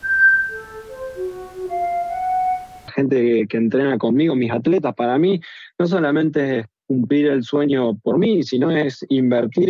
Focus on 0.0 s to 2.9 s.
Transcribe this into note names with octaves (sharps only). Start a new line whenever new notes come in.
G6
A4
C5
F#4
F#4
F5
F#5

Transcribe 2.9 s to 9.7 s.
gente que, entrena conmigo, mis atletas, para mí no solamente es cumplir el sueño por mí, sino es invertir